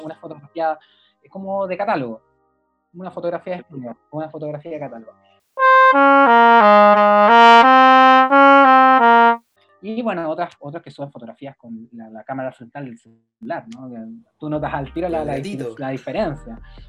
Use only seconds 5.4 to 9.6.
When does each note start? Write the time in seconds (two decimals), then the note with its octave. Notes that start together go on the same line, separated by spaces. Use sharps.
5.59 C5
5.93 C#4
6.27 A#3
6.61 G#3
6.96 G#3
7.29 A#3
7.63 C4
8.31 C#4
8.65 C4
8.99 A#3